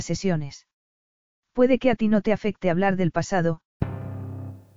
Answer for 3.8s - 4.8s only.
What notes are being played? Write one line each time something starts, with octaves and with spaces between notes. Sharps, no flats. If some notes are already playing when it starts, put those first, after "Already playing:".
G2 C3 F3 G3